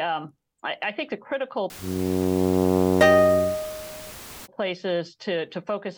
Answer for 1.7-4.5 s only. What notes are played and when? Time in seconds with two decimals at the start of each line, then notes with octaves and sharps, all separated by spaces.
1.81 F#2
3.01 G4 D#5